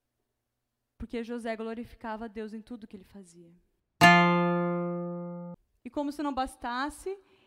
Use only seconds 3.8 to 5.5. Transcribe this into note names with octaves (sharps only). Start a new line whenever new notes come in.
F3 F4